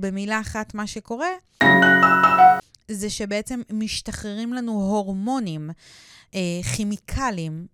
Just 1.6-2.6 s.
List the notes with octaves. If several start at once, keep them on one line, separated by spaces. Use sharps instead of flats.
C#3 F#3 A#6
F#6
E6
E6
F#5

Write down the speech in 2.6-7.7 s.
זה שבעצם משתחררים לנו הורמונים אה, כימיקלים,